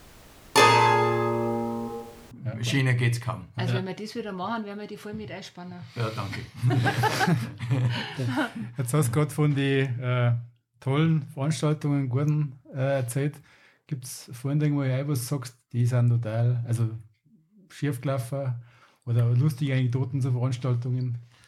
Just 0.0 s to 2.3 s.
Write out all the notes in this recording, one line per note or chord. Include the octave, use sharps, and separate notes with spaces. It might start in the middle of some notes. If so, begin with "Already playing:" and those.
A#2 G#4 A5